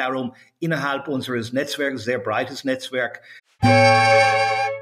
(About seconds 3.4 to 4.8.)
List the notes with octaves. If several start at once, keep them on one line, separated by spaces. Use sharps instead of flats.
A2 B3 A4 C#5 G5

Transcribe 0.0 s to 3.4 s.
darum, innerhalb unseres Netzwerks, sehr breites Netzwerk,